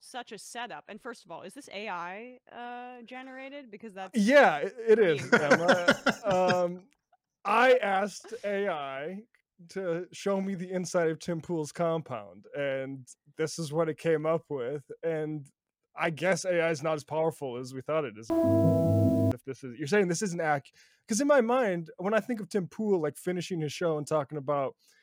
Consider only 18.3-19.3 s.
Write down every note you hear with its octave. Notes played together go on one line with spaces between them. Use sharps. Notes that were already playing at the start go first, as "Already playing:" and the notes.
Already playing: E4
G#1
E3
G#1
G#1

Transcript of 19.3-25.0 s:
If this is, you're saying this isn't accurate, because in my mind, when I think of Tim Pool like finishing his show and talking about,